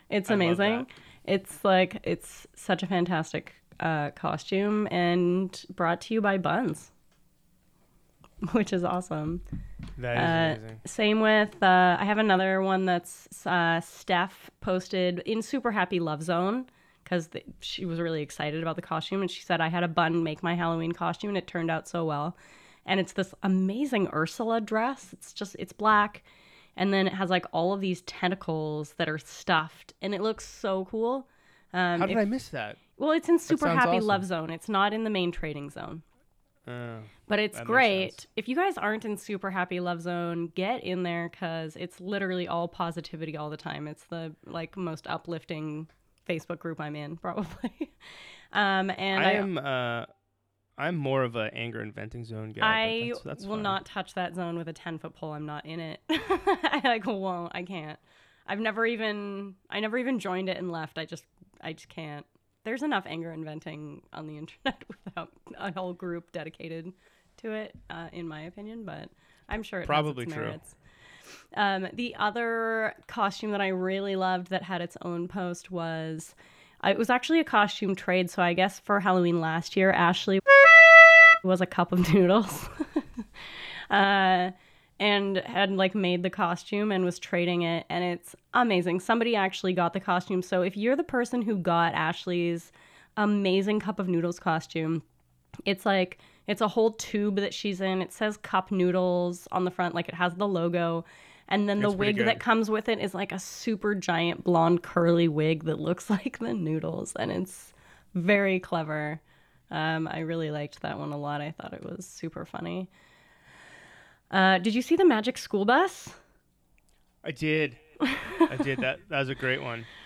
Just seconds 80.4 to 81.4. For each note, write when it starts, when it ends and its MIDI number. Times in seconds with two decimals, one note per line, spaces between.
80.48 80.64 73
80.64 81.33 76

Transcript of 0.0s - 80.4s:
It's amazing. that. It's like it's such a fantastic uh, costume and brought to you by Buns, which is awesome. That is Uh, amazing. same with uh, I have another one that's uh, Steph posted in Super Happy Love Zone because she was really excited about the costume and she said I had a bun make my Halloween costume and it turned out so well. And it's this amazing Ursula dress. It's just it's black and then it has like all of these tentacles that are stuffed and it looks so cool. Um, How did if- I miss that? well, it's in Super Happy awesome. Love Zone. It's not in the main trading zone. Uh, But it's great. If you guys aren't in Super Happy Love Zone, get in there because it's literally all positivity all the time. It's the like most uplifting Facebook group I'm in, probably. um, and I I, am. Uh, I'm more of a anger inventing zone guy. I that's, that's will fine. not touch that zone with a ten foot pole. I'm not in it. I like won't. I can't. I've never even. I never even joined it and left. I just. I just can't. There's enough anger inventing on the internet without a whole group dedicated to it, uh, in my opinion. But I'm sure it Probably true. Um, the other costume that I really loved that had its own post was. Uh, It was actually a costume trade, so I guess for Halloween last year, Ashley